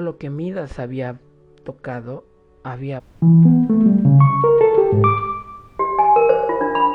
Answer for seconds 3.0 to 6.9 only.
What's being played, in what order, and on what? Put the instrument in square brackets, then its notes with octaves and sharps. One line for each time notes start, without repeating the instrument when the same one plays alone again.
[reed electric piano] E3
B3
A3
G3
C#3
C#6
A#4
A4
G4
G#2
D6
[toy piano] G4
G#5
A#4
C5
F4
D4
B5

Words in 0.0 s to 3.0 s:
lo que Midas había tocado había